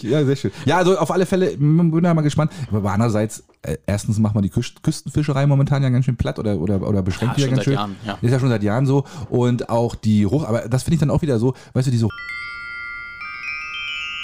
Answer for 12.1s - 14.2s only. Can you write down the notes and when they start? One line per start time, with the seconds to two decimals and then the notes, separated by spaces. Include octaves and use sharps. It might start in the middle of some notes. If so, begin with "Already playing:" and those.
Already playing: D6 F6
12.18 B6
12.29 C7
12.42 C#7
13.21 D#6 G6 D7
13.34 C#7
13.43 D#7
13.48 D7
13.61 E7
13.74 G7
13.88 F#7
13.96 E7
14.01 F7